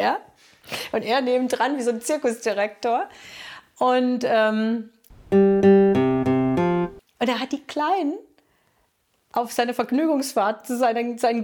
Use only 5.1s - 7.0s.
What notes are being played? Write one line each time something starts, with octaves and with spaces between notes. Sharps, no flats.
G3
G3
C3
C3
F3